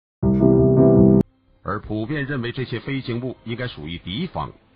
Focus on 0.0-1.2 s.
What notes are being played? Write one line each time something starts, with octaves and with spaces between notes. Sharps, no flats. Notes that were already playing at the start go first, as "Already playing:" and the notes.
C2
C3 E3 G3 B3
C2
C3 E3 G3 B3
C2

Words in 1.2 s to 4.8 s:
而普遍认为这些飞行物应该属于敌方。